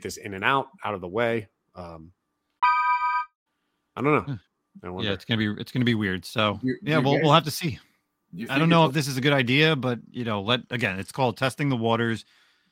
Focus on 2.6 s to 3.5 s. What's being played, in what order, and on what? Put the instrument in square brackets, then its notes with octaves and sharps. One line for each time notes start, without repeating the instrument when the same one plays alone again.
[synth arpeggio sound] B5 D#6 G6 D7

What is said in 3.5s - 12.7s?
i don't know. I yeah it's gonna be it's gonna be weird. So you, yeah you we'll, guys, we'll have to see. i don't know if this is a good idea but you know let again it's called testing the waters.